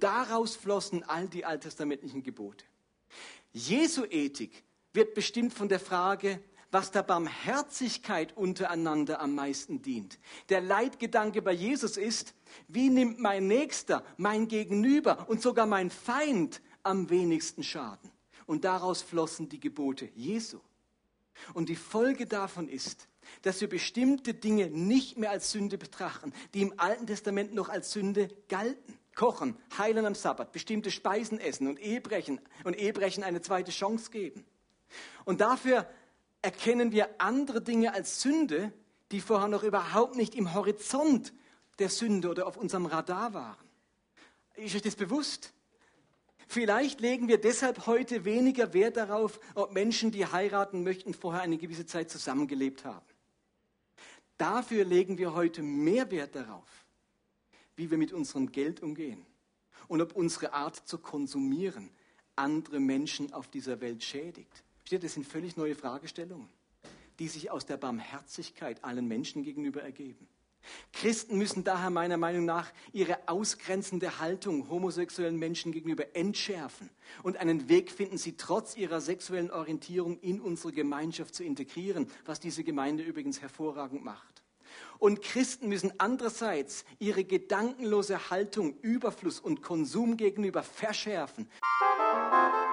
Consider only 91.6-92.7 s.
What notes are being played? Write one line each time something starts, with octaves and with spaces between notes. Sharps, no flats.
A#5 C6 D6 F6
G4 G#4 C5
D#4 A4 E5
A#3 C#5
C4 F4 F#4 C5 D#5 G#5
A4 C5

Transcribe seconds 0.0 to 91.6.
daraus flossen all die alttestamentlichen Gebote. Jesu Ethik wird bestimmt von der Frage, was der Barmherzigkeit untereinander am meisten dient. Der Leitgedanke bei Jesus ist, wie nimmt mein Nächster, mein Gegenüber und sogar mein Feind am wenigsten Schaden? Und daraus flossen die Gebote Jesu. Und die Folge davon ist, dass wir bestimmte Dinge nicht mehr als Sünde betrachten, die im Alten Testament noch als Sünde galten. Kochen, heilen am Sabbat, bestimmte Speisen essen und Ehebrechen und Ehebrechen eine zweite Chance geben. Und dafür erkennen wir andere Dinge als Sünde, die vorher noch überhaupt nicht im Horizont der Sünde oder auf unserem Radar waren. Ist euch das bewusst? Vielleicht legen wir deshalb heute weniger Wert darauf, ob Menschen, die heiraten möchten, vorher eine gewisse Zeit zusammengelebt haben. Dafür legen wir heute mehr Wert darauf, wie wir mit unserem Geld umgehen und ob unsere Art zu konsumieren andere Menschen auf dieser Welt schädigt. Steht, das sind völlig neue Fragestellungen, die sich aus der Barmherzigkeit allen Menschen gegenüber ergeben. Christen müssen daher meiner Meinung nach ihre ausgrenzende Haltung homosexuellen Menschen gegenüber entschärfen und einen Weg finden, sie trotz ihrer sexuellen Orientierung in unsere Gemeinschaft zu integrieren, was diese Gemeinde übrigens hervorragend macht. Und Christen müssen andererseits ihre gedankenlose Haltung Überfluss und Konsum gegenüber verschärfen